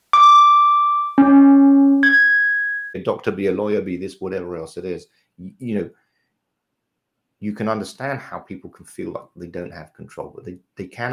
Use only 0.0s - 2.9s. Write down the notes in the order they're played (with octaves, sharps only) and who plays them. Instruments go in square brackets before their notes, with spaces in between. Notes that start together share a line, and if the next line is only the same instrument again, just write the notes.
[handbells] D6
C#4
G#6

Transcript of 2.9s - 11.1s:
a doctor, be a lawyer, be this, whatever else it is. You, you know, you can understand how people can feel like they don't have control, but they, they can